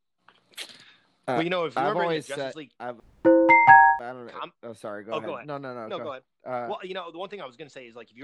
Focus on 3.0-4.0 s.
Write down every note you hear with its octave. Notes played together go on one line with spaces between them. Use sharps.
E4 C5
A#5 C7
G5 A#5 G#6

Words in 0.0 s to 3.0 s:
Uh, well, you know, if you I've remember in the always Justice said, League, I've,